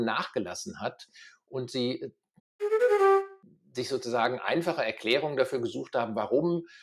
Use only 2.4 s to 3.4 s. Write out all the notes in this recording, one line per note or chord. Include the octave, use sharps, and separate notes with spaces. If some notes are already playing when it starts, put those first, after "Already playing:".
G#4
A4
B4
G#4
G4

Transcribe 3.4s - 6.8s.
sich sozusagen einfache Erklärungen dafür gesucht haben, warum